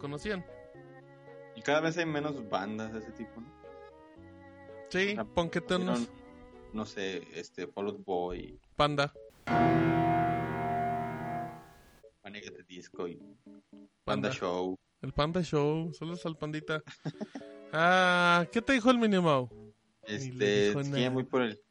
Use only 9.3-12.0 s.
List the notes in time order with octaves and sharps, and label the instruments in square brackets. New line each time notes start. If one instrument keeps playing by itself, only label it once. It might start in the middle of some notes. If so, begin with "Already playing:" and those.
[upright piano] D#2 B2 E3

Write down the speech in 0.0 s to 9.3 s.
conocían. Y cada vez hay menos bandas de ese tipo, ¿no? Sí. Hicieron, No sé, este, Fall Out Boy, Panda.